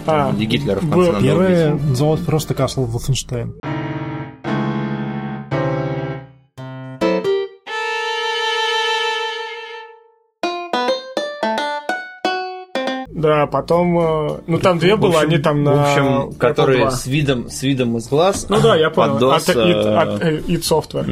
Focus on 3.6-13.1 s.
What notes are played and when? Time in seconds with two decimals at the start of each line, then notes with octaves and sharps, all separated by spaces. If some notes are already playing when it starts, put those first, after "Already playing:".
3.63 F1 D2 A2 D#4
4.44 C#2 D3 E3 G#3 A3
5.51 D2 C3 E3 C#4 C5
6.58 C3
7.01 F#3 B3 E4 A4 A#4 C5
7.24 G4 A#4
7.68 A4 A#4
10.43 F4
10.73 B3
10.88 C5
11.17 D5
11.43 A3
11.58 D4
11.89 F#5
12.25 F#4
12.75 C4
12.87 C4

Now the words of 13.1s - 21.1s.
Да, потом... э, Ну, там две было, они там на... В общем, которые 2. с видом, с видом из глаз. Ну да, я понял. DOS, От, id, э, от, э, id Software.